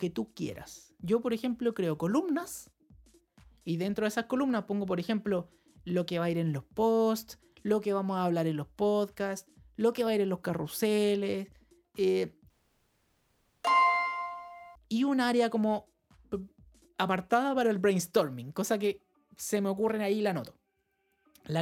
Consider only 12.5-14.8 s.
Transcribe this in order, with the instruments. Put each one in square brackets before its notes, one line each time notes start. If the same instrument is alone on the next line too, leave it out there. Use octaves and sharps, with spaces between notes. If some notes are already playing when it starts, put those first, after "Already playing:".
[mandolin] F5 C6